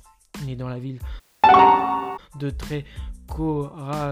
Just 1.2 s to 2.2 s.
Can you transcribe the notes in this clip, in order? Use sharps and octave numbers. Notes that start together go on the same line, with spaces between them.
A5
F#5
C#6
A#5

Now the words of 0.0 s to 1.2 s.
né dans la ville